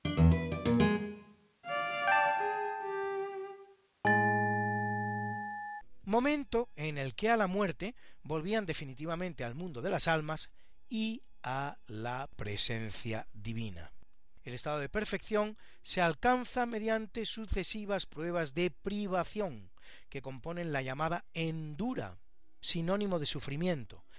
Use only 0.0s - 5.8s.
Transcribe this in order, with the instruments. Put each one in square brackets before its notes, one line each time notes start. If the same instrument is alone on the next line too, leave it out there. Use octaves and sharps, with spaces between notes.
[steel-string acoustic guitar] D4
E2
B4
D5
A#2
G#3
[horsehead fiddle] D5 F5
[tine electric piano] G5 A5
[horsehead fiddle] G#4
G4
[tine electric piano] A2 G#3 [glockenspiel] G#5 A6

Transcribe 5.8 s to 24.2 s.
momento en el que a la muerte volvían definitivamente al mundo de las almas y a la presencia divina. El estado de perfección se alcanza mediante sucesivas pruebas de privación, que componen la llamada endura, sinónimo de sufrimiento,